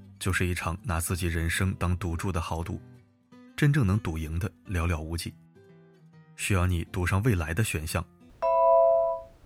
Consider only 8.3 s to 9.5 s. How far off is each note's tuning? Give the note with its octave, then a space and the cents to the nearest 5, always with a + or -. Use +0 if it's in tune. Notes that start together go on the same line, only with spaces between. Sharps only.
C#5 -45 E5 +15 B5 +0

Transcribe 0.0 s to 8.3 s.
就是一场拿自己人生当赌注的豪赌，真正能赌赢的寥寥无几。需要你赌上未来的选项，